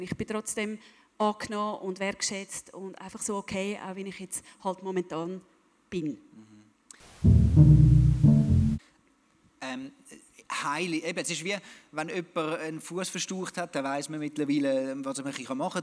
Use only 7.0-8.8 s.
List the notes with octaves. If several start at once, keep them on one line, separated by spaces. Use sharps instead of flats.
D1 F2 A2 C3
B1 D3 D#3
D3 G#3 A3
F1